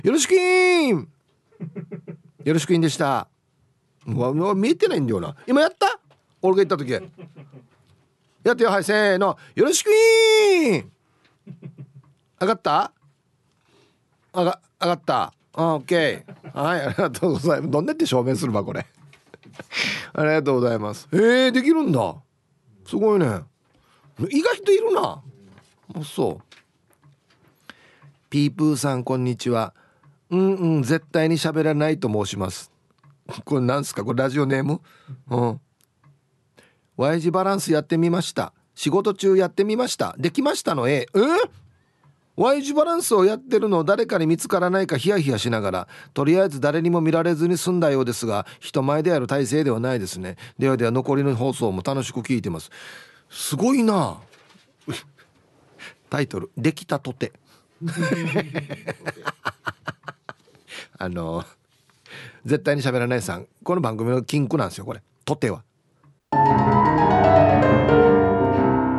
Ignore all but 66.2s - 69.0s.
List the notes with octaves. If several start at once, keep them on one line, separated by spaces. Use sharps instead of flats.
C#3 A5
A#5
C#2
A#5
C#2
B5
D#3 A#5
G2 G#5
F#5
G2 E5
D3 D#5
D2 C#5
C5
D2
D3 A#4
G2
G2
C3
C2